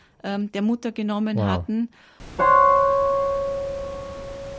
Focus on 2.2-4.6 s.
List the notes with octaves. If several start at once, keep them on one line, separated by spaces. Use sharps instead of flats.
C5 C#5 F#5 C6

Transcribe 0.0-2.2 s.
ähm, der Mutter genommen wow. hatten